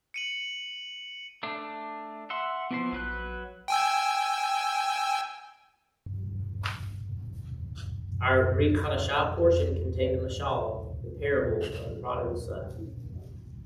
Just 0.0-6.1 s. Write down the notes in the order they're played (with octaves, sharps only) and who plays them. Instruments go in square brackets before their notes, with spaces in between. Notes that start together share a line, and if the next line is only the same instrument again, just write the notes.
[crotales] C#7 D#7 F#7
[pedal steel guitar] A3 D4
E5 F#5 C6
[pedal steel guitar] E3 F3 C5 [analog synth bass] B3
[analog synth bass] A#1 [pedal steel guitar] F#3 B4 F#6
[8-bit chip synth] G5 G#5 E6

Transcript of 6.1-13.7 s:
Our Greek portion contained the mashal, the parable of the prodigal son.